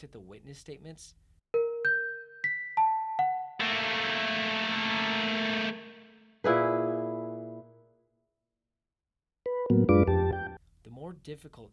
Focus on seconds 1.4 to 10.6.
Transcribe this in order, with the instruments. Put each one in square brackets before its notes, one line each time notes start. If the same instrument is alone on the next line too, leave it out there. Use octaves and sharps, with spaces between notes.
[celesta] A#4
G6
B6
A5
F#5
[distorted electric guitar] A3 A#3
[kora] A#2 E4 G#4 B4
[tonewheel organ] B4
A2 F#3 A#3 B3
F#2 G#3 D4 F4 B4 D6
F2 G4 A5
G5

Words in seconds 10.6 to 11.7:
the more difficult